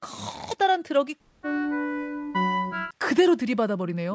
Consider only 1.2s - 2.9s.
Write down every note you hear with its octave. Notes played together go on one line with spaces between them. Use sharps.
D4 F#4
B4
F#3 B5
E4 F6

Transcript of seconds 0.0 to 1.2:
커다란 트럭이